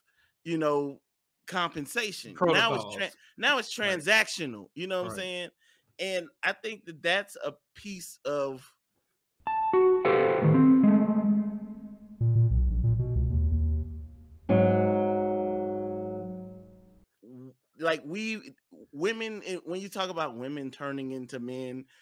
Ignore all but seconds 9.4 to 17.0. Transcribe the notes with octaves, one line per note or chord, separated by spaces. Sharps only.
A5
F#4
G4 A4 B4 C5 F5 G5
A2 D#3
C4
G#3 A3
A#2
A#2
B1
A#1
A#2
B2
C#2
D#2
D#2
G#2 F#3 D#4